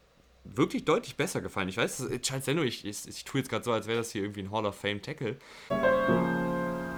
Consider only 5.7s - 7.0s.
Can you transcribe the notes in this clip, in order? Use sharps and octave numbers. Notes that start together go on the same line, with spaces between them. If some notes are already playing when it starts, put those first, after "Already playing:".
Already playing: C#3 G3 A#3 C#5 E5
C5
C#3 F3 A#3